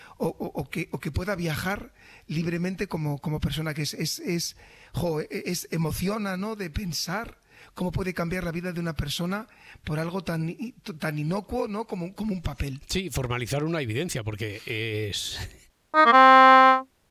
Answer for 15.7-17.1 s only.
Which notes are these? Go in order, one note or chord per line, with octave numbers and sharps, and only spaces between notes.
D#4
A#3
C4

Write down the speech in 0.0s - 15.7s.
o, que, o que pueda viajar libremente como, persona que es, es, es, jo, es- emociona, ¿no? De pensar cómo puede cambiar la vida de una persona por algo tan, tan inocuo, ¿no? Como, como un papel. Sí, formalizar una evidencia, porque es,